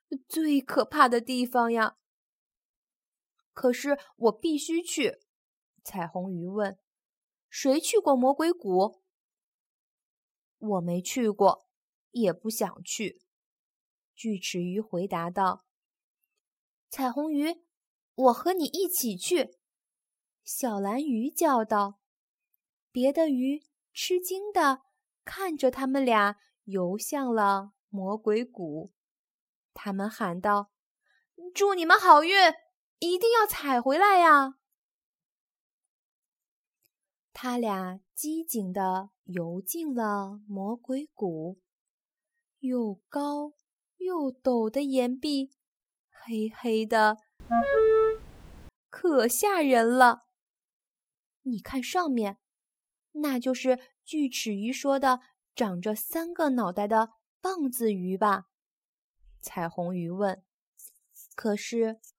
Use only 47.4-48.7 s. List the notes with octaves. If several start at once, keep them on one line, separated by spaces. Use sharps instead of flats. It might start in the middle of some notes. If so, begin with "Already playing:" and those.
A#3
C#5
A4